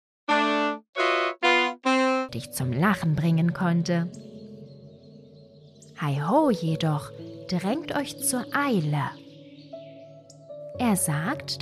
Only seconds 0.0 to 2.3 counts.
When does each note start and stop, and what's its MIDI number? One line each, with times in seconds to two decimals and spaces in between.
0.29 0.72 57
0.29 0.72 62
0.97 1.29 65
0.97 1.29 66
0.97 1.29 71
0.97 1.29 73
0.97 1.29 75
0.97 1.29 76
1.43 1.68 59
1.43 1.68 65
1.85 2.22 60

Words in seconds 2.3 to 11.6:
dich zum Lachen bringen konnte. Hi Ho jedoch drängt euch zur Eile. Er sagt,